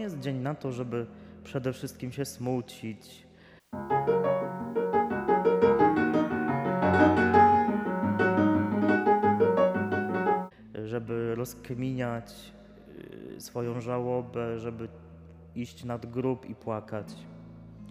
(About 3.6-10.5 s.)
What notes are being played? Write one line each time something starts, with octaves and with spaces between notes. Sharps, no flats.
C#2
C#3 G#4
F#3 A#4
C#3 C#5
F#3
D#2
F#3 A#4
D#2 G#4
C#2 F#4
F#3 G#4
F#3 A#4
C#2 A#4
D#3 G#4
D#2 F#4
D#3 D#4
D#2 F#4
C#3
F#3
F#2 F#4
F#4
F#2 D#4
D#2 F#4
D#2 G#4
D#2
G#3
F#3
G#2
F#3 F#4
G#2 D#4
G#2
G#3
D#4
G#3 F#4
G#3 G#4
G#2 G#4
F#3 A#4
F#3 C#5
G#2 F#4
G#2 F#4
F#3
F#4
F#3 G#4